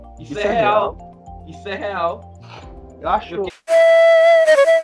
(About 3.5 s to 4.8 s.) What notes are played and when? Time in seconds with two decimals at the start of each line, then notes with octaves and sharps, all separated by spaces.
3.69 E5
4.46 D#5
4.56 C#5
4.66 E5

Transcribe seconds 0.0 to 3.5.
Isso, Isso é, é real. real. Isso é real. Eu acho, eu, que...